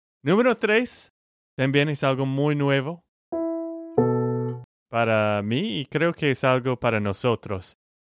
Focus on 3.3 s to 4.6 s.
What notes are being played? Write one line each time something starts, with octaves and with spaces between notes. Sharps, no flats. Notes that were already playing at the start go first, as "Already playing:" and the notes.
E4
B2 A4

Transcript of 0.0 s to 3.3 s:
Número tres también es algo muy nuevo